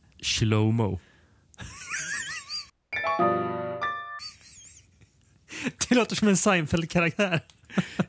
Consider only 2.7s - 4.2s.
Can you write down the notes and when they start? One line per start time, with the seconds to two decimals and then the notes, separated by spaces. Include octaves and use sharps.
2.93 A6 C#7 D7
3.04 E5 G#5 C#6
3.19 G2 B2 F3 F5 D#6
3.82 D6 A6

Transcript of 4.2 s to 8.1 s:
Det låter som en Seinfeld-karaktär.